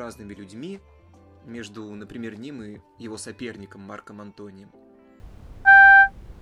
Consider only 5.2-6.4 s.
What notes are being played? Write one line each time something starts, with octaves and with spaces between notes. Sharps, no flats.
G5